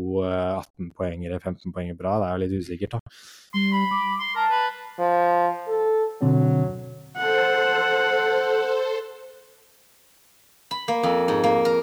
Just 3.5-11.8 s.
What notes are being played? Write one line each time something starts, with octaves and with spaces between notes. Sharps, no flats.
G3 C6
B5
D6
C6
A#4 A5
B4
F3
A4
B2 D3 F#3 C4
A4 C5 F#5
B5
A#3
F2
G#2
A#3
A#4